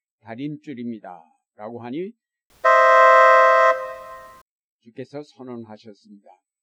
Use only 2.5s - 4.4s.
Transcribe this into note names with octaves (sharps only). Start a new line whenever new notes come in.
C5 D#5 E5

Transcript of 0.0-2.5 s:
다림줄입니다. 라고 하니